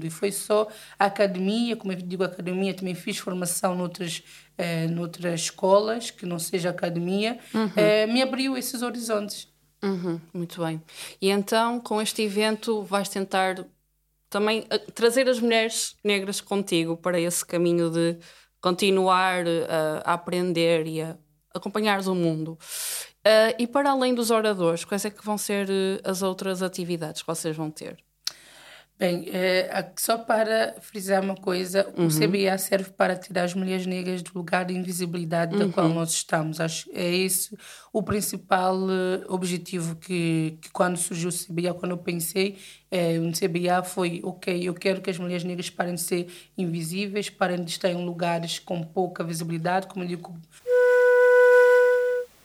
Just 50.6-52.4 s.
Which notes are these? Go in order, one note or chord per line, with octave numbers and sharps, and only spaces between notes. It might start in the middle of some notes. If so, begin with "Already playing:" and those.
B4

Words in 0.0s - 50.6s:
E foi só a academia, como eu digo academia, também fiz formação noutras é, noutras escolas que não seja academia, uhum. é, me abriu esses horizontes. Uhum, muito bem. E então, com este evento, vais tentar também uh, trazer as mulheres negras contigo para esse caminho de continuar uh, a aprender e a acompanhar o mundo. Uh, e para além dos oradores, quais é que vão ser as outras atividades que vocês vão ter? Bem, é, só para frisar uma coisa, uhum. o CBA serve para tirar as mulheres negras do lugar de invisibilidade uhum. da qual nós estamos. Acho é esse o principal uh, objetivo que, que quando surgiu o CBA, quando eu pensei é, no CBA foi, ok, eu quero que as mulheres negras parem de ser invisíveis, parem de estar em lugares com pouca visibilidade, como eu digo,